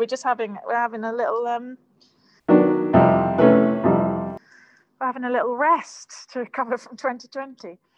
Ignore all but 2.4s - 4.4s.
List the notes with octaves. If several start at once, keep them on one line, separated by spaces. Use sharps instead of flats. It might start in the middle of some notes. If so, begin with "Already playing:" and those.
D#3 F#3 B3 D4
F2 C3 E3 G3
C3 E3 A3 C#4 B4
F2 C3 E3 G3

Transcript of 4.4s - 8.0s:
having a little rest to recover from 2020.